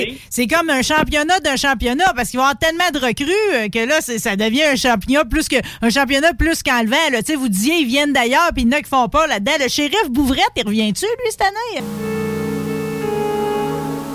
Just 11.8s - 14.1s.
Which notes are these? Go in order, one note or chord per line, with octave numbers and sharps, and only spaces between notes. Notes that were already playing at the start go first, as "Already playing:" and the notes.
Already playing: F#2 D#3 G#3 C#4
A4
A4
D#2 D#3 A3 C#4 G#4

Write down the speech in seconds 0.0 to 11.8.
c'est comme un championnat d'un championnat parce qu'il va y avoir tellement de recrues euh, que là, ça devient un championnat plus que un championnat plus qu'enlevant. là. Tu sais, vous disiez, ils viennent d'ailleurs, puis il y en a qui font pas là-dedans. Le shérif Bouvrette, il revient-tu, lui, cette année?